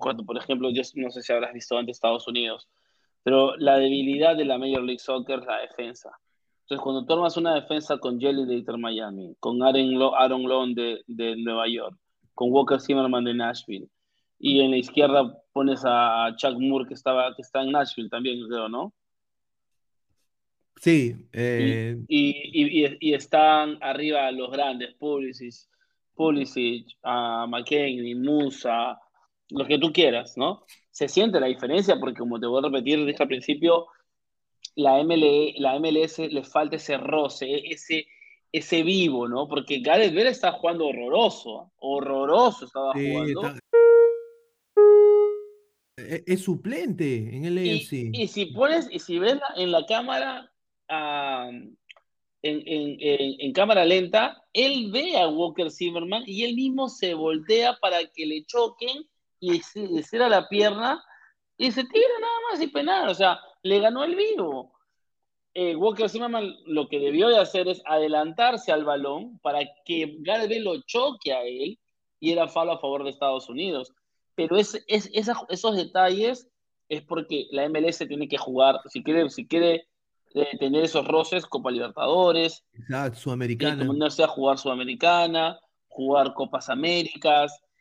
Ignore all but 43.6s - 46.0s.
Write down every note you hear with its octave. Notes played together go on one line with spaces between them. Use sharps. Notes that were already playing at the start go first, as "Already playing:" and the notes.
A#4
G#4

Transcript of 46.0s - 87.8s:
E, es suplente en el AFC. Y, si pones, y si ves en la cámara, en, en, cámara lenta, él ve a Walker Zimmerman y él mismo se voltea para que le choquen y le cierra la pierna y se tira nada más y penal, o sea, le ganó el vivo. Eh, Walker Zimmerman lo que debió de hacer es adelantarse al balón para que Gareth lo choque a él y era falo a favor de Estados Unidos. Pero es, es, esos detalles es porque la MLS tiene que jugar, si quiere, si quiere eh, tener esos roces, Copa Libertadores, Exacto, Sudamericana. no sea jugar Sudamericana, jugar Copas Américas,